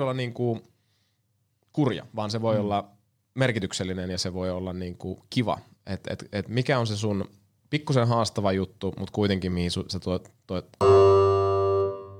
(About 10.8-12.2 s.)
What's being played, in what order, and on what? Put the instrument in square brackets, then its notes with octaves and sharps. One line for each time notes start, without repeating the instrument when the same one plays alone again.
[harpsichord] G2